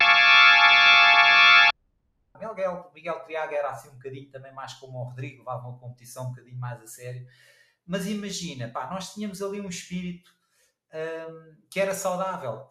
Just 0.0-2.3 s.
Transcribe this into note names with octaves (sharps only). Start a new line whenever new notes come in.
F5 G#5 A5 C#6 D6 E6